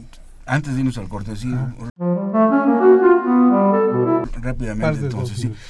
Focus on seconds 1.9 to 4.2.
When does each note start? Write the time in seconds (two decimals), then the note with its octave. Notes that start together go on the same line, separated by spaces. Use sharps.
1.99 F3
2.15 G3
2.32 A3
2.50 C#4
2.66 A#3
2.80 F#4
3.02 F4
3.20 B3
3.50 G3
3.72 A4
3.91 B2
4.05 E4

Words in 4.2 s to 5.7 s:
rápidamente entonces